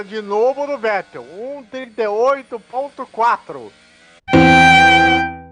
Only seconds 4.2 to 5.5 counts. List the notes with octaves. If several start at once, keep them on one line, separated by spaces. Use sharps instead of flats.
E2 C4 G5